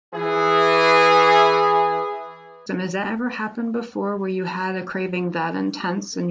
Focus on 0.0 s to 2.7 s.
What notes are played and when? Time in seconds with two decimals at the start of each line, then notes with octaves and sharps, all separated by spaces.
0.14 E3 G#4